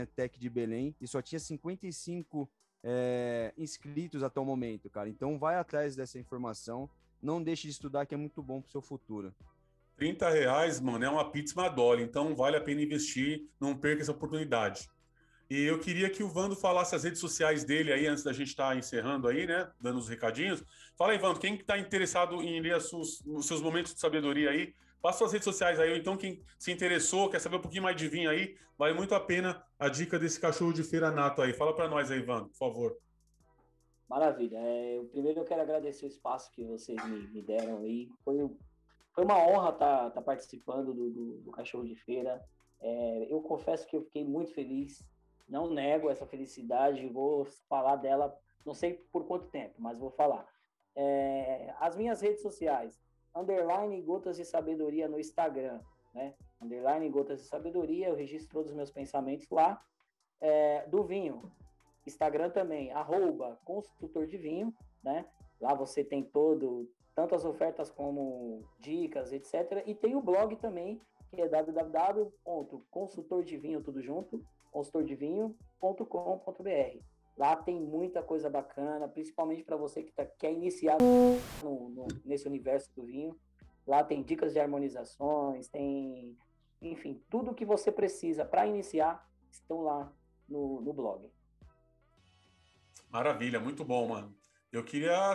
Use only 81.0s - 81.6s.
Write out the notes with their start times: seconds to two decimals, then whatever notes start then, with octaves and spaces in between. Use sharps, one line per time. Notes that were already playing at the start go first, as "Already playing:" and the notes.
Already playing: B3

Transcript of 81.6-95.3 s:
no, no, nesse universo do vinho. Lá tem dicas de harmonizações, tem, enfim, tudo que você precisa para iniciar estão lá no, no blog. Maravilha, muito bom, mano. Eu queria